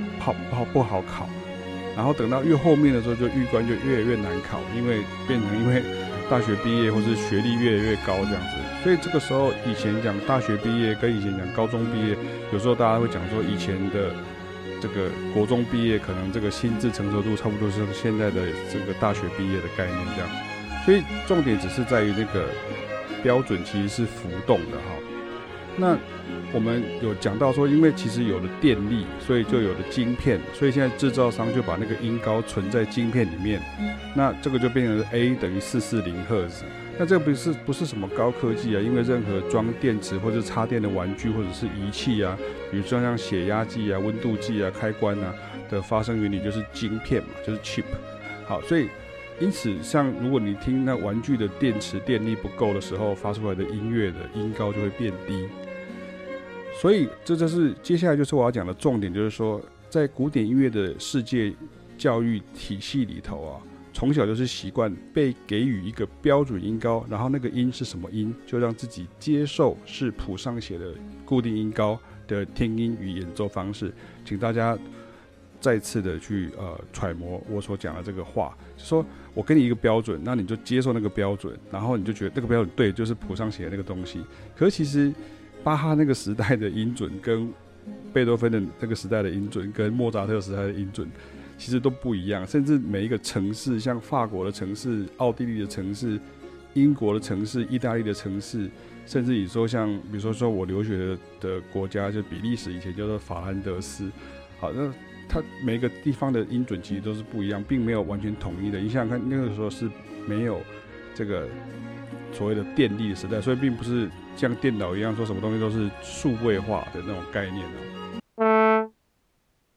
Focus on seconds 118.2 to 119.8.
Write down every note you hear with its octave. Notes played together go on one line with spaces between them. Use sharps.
A3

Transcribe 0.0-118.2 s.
不好不好考。然后等到越后面的时候，就预官就越来越难考，因为变成因为大学毕业或是学历越来越高这样子，所以这个时候以前讲大学毕业跟以前讲高中毕业，有时候大家会讲说以前的这个国中毕业可能这个心智成熟度差不多是现在的这个大学毕业的概念这样，所以重点只是在于那个标准其实是浮动的哈。那我们有讲到说，因为其实有了电力，所以就有了晶片，所以现在制造商就把那个音高存在晶片里面。那这个就变成 A 等于四四零赫兹。那这个不是不是什么高科技啊？因为任何装电池或者插电的玩具或者是仪器啊，比如说像血压计啊、温度计啊、开关啊 的发生原理就是晶片嘛，就是 chip。好，所以因此像如果你听那玩具的电池电力不够的时候，发出来的音乐的音高就会变低。所以，这就是接下来就是我要讲的重点，就是说，在古典音乐的世界教育体系里头啊，从小就是习惯被给予一个标准音高，然后那个音是什么音，就让自己接受是谱上写的固定音高的听音与演奏方式。请大家再次的去呃揣摩我所讲的这个话，就说我给你一个标准，那你就接受那个标准，然后你就觉得那个标准对，就是谱上写的那个东西。可是其实。巴哈那个时代的音准，跟贝多芬的那个时代的音准，跟莫扎特时代的音准，其实都不一样。甚至每一个城市，像法国的城市、奥地利的城市、英国的城市、意大利的城市，甚至你说像，比如说说我留学的国家，就比利时以前叫做法兰德斯，好，那它每个地方的音准其实都是不一样，并没有完全统一的。你想想看，那个时候是没有这个。所谓的电力时代，所以并不是像电脑一样说什么东西都是数位化的那种概念。